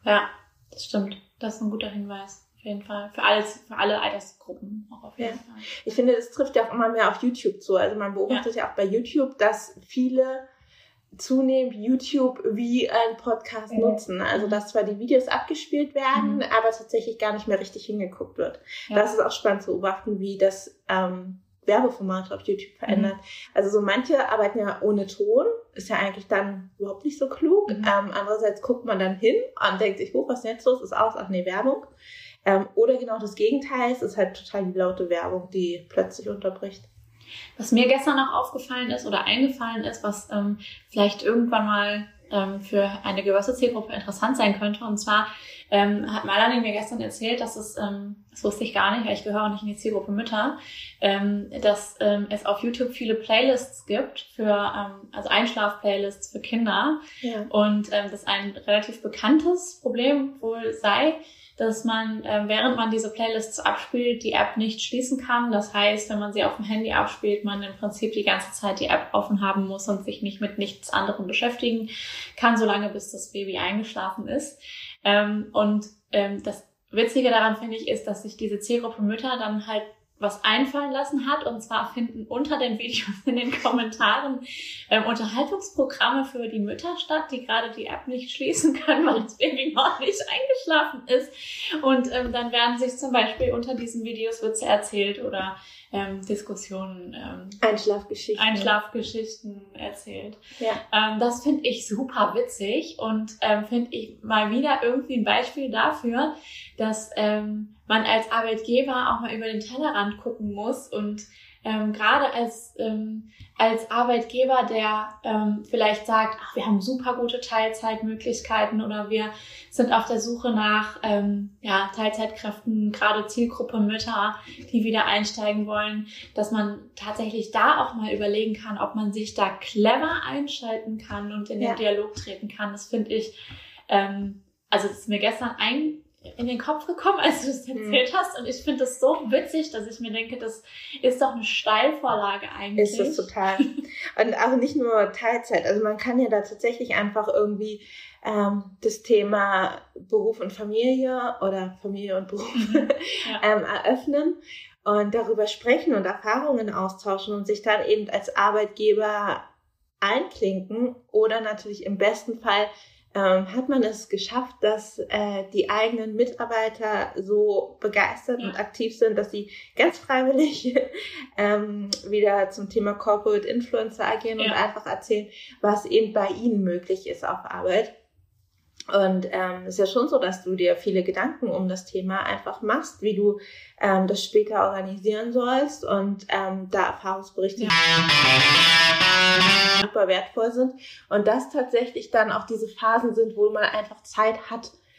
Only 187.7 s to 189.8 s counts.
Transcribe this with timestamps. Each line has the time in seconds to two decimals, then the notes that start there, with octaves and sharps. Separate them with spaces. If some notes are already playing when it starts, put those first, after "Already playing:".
Already playing: E3
188.10 D3
188.25 C3
188.41 D3
188.55 E3
189.01 F#3
189.41 F#3
189.46 G3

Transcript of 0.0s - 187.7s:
Ja, das stimmt. Das ist ein guter Hinweis. Auf jeden Fall. Für alles, für alle Altersgruppen auch auf jeden ja. Fall. Ich finde, das trifft ja auch immer mehr auf YouTube zu. Also man beobachtet ja, ja auch bei YouTube, dass viele zunehmend YouTube wie ein Podcast mhm. nutzen. Also dass zwar die Videos abgespielt werden, mhm. aber tatsächlich gar nicht mehr richtig hingeguckt wird. Ja. Das ist auch spannend zu beobachten, wie das ähm, Werbeformat auf YouTube verändert. Mhm. Also so manche arbeiten ja ohne Ton, ist ja eigentlich dann überhaupt nicht so klug. Mhm. Ähm, andererseits guckt man dann hin und denkt sich, hoch, was ist jetzt los? Ist aus, ach nee, Werbung. Ähm, oder genau das Gegenteil, es ist halt total die laute Werbung, die plötzlich unterbricht. Was mir gestern noch aufgefallen ist oder eingefallen ist, was ähm, vielleicht irgendwann mal ähm, für eine gewisse Zielgruppe interessant sein könnte. Und zwar ähm, hat Melanie mir gestern erzählt, dass es, ähm, das wusste ich gar nicht, weil ich gehöre auch nicht in die Zielgruppe Mütter, ähm, dass ähm, es auf YouTube viele Playlists gibt für, ähm, also Einschlaf-Playlists für Kinder. Ja. Und ähm, das ein relativ bekanntes Problem wohl sei, dass man, äh, während man diese Playlists abspielt, die App nicht schließen kann. Das heißt, wenn man sie auf dem Handy abspielt, man im Prinzip die ganze Zeit die App offen haben muss und sich nicht mit nichts anderem beschäftigen kann, solange bis das Baby eingeschlafen ist. Ähm, und ähm, das Witzige daran finde ich ist, dass sich diese Zielgruppe Mütter dann halt was einfallen lassen hat. Und zwar finden unter den Videos in den Kommentaren ähm, Unterhaltungsprogramme für die Mütter statt, die gerade die App nicht schließen können, weil das Baby noch nicht eingeschlafen ist. Und ähm, dann werden sich zum Beispiel unter diesen Videos Witze erzählt oder ähm, Diskussionen, ähm, Einschlafgeschichten, Einschlafgeschichten erzählt. Ja. Ähm, das finde ich super witzig und ähm, finde ich mal wieder irgendwie ein Beispiel dafür, dass ähm, man als Arbeitgeber auch mal über den Tellerrand gucken muss und ähm, gerade als, ähm, als Arbeitgeber, der ähm, vielleicht sagt, ach, wir haben super gute Teilzeitmöglichkeiten oder wir sind auf der Suche nach ähm, ja, Teilzeitkräften, gerade Zielgruppe Mütter, die wieder einsteigen wollen, dass man tatsächlich da auch mal überlegen kann, ob man sich da clever einschalten kann und in den ja. Dialog treten kann. Das finde ich, ähm, also das ist mir gestern ein in den Kopf gekommen, als du Mhm. erzählt hast. Und ich finde das so witzig, dass ich mir denke, das ist doch eine Steilvorlage eigentlich. Ist das total. Und auch nicht nur Teilzeit. Also man kann ja da tatsächlich einfach irgendwie ähm, das Thema Beruf und Familie oder Familie und Beruf Ja. ähm, eröffnen und darüber sprechen und Erfahrungen austauschen und sich dann eben als Arbeitgeber einklinken oder natürlich im besten Fall ähm, hat man es geschafft, dass äh, die eigenen Mitarbeiter so begeistert Ja. und aktiv sind, dass sie ganz freiwillig ähm, wieder zum Thema Corporate Influencer agieren und Ja. einfach erzählen, was eben bei ihnen möglich ist auf Arbeit. Und ähm, es ist ja schon so, dass du dir viele Gedanken um das Thema einfach machst, wie du ähm, das später organisieren sollst und ähm, da Erfahrungsberichte Ja.